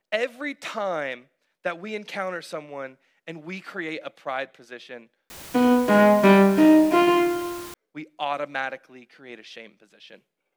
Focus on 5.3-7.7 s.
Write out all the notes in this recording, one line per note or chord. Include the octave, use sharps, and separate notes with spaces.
B3
G#3
G3
D#4
F4